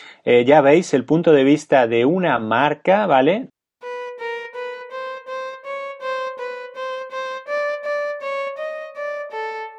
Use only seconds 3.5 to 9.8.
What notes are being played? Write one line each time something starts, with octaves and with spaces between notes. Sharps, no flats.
B4
A#4
B4
C5
C5
C#5
C5
B4
C5
C5
D5
D5
C#5
D#5
D5
A4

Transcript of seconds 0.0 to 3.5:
Eh, ya veis el punto de vista de una marca, ¿vale?